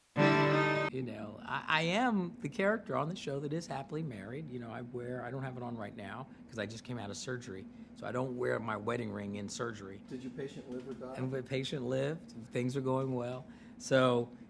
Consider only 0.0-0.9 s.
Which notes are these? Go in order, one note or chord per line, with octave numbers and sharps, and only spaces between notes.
D3 G3 E4
D#4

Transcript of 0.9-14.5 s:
You know, I, I am the character on the show that is happily married. You know, I wear I don't have it on right now because I just came out of surgery, so I don't wear my wedding ring in surgery. Did your patient live or die? And the patient lived. Things are going well. So,